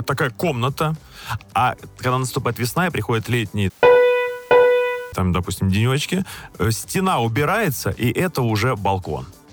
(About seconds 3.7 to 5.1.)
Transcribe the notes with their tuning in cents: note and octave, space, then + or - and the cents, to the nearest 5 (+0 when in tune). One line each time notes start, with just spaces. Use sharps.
B4 -5
B4 -5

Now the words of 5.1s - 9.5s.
там, допустим, денечки, э, стена убирается, и это уже балкон.